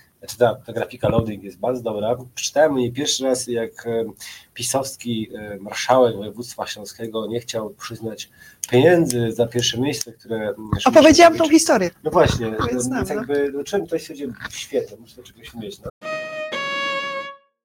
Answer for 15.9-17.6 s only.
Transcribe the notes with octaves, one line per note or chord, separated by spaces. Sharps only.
D#5
C#5